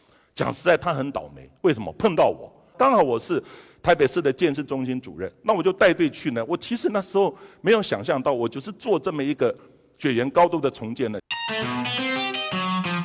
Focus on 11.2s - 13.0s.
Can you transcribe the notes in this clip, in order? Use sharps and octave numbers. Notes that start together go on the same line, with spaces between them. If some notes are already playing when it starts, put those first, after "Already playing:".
A#5
A3
B2
B3
C4
G4
D#5
F#3
F3